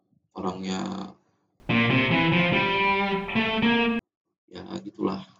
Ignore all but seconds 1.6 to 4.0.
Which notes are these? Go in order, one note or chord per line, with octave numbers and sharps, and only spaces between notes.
A#2
C3
E3
F3
G3
A3
A#3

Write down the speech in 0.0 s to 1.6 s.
orangnya